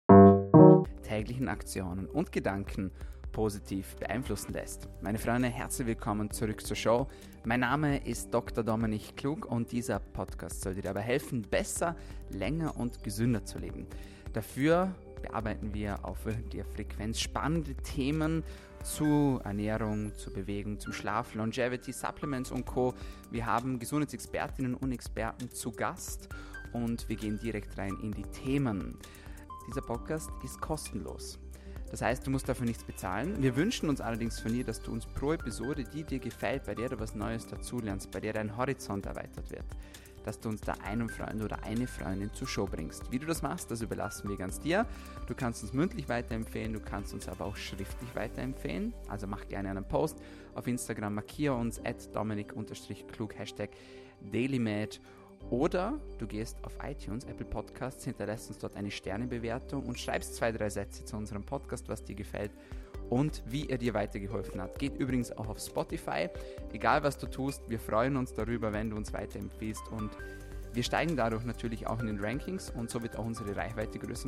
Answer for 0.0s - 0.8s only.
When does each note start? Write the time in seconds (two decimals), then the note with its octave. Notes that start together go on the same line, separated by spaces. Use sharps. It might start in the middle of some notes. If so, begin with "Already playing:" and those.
0.09 G2
0.54 D#3 F#3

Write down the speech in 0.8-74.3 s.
täglichen Aktionen und Gedanken positiv beeinflussen lässt. Meine Freunde, herzlich willkommen zurück zur Show. Mein Name ist Dr. Dominik Klug und dieser Podcast soll dir dabei helfen, besser, länger und gesünder zu leben. Dafür bearbeiten wir auf der Frequenz spannende Themen zu Ernährung, zu Bewegung, zum Schlaf, Longevity, Supplements und Co. Wir haben Gesundheitsexpertinnen und Experten zu Gast und wir gehen direkt rein in die Themen. Dieser Podcast ist kostenlos. Das heißt, du musst dafür nichts bezahlen. Wir wünschen uns allerdings von dir, dass du uns pro Episode, die dir gefällt, bei der du was Neues dazulernst, bei der dein Horizont erweitert wird, dass du uns da einen Freund oder eine Freundin zur Show bringst. Wie du das machst, das überlassen wir ganz dir. Du kannst uns mündlich weiterempfehlen, du kannst uns aber auch schriftlich weiterempfehlen. Also mach gerne einen Post auf Instagram, markiere uns at dominik-klug, Hashtag DailyMed oder du gehst auf iTunes, Apple Podcasts, hinterlässt uns dort eine Sternebewertung und schreibst zwei, drei Sätze zu unserem Podcast, was dir gefällt und wie er dir weitergeholfen hat. Geht übrigens auch auf Spotify. Egal was du tust, wir freuen uns darüber, wenn du uns weiterempfiehlst und wir steigen dadurch natürlich auch in den Rankings und so wird auch unsere Reichweite größer